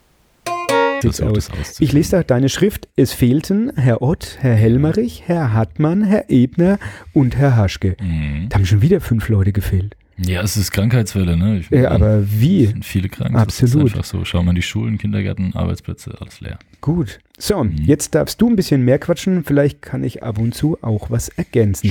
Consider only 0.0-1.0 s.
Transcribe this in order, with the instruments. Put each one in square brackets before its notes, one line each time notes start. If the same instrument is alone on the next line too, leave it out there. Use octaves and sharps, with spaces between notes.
[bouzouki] F4
[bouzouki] C#4 [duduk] A#4